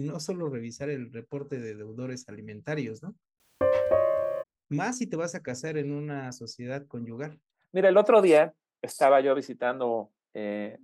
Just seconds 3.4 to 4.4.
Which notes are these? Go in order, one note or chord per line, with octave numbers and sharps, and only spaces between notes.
C5 D5
C#5 D#5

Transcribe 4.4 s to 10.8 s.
Más si te vas a casar en una sociedad conyugal. Mira, el otro día estaba yo visitando eh,